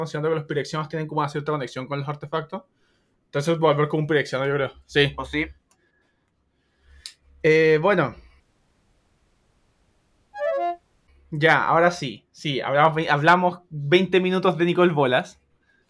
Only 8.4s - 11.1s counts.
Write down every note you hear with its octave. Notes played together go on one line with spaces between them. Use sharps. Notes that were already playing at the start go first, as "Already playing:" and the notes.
G#5
D5
E5
C#5
F4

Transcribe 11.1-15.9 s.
ya, ahora sí. Sí, hablamos, hablamos 20 minutos de Nicole Bolas.